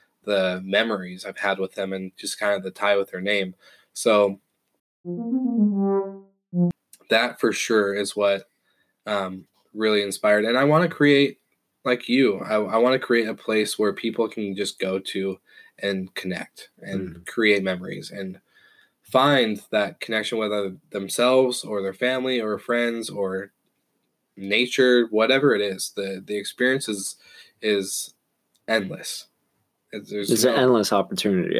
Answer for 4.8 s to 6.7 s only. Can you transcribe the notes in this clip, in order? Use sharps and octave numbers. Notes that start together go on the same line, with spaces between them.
F3
A#3
C4
A#3
G#3
G3
F3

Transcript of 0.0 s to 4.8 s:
the memories I've had with them and just kind of the tie with their name. So